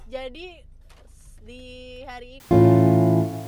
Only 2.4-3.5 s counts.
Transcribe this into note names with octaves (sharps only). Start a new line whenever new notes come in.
A2 E3 A3 C#4 F4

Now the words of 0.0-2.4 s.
jadi di hari